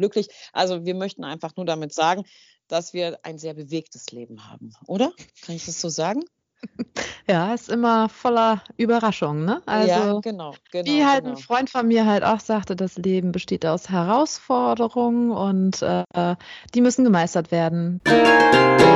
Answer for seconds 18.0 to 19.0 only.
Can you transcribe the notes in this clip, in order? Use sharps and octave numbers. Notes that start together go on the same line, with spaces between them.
A#3 D#4 E4 D5
C#5 F5 G#5
C5
C3 F5 C6
E3 G3 C#4 G#4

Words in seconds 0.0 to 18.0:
glücklich. Also wir möchten einfach nur damit sagen, dass wir ein sehr bewegtes Leben haben, oder? Kann ich das so sagen? Ja, ist immer voller Überraschungen, ne? Also, ja, genau, genau. Wie halt genau. ein Freund von mir halt auch sagte, das Leben besteht aus Herausforderungen und äh, die müssen gemeistert werden.